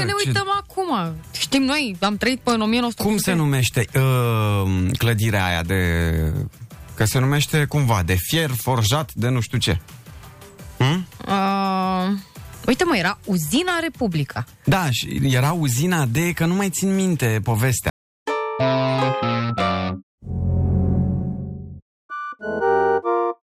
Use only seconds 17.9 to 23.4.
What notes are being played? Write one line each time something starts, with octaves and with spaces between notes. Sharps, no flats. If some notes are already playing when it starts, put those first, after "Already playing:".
A4 D5 A#5
C3 E5 B5
G#4 C5 D#6
A#2 E6
F#2 D5 F5
F1 C#2 C3 F#3
D6 F#6
E2 G#3 A3 F#6
F#2 G4 A#4 F#6
F4 A#4 D6